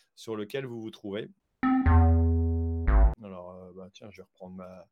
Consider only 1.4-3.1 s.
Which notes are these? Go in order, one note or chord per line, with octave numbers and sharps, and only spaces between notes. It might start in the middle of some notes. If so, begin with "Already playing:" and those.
C4
E2
G#1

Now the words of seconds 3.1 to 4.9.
Alors, euh, bah, tiens, je vais reprendre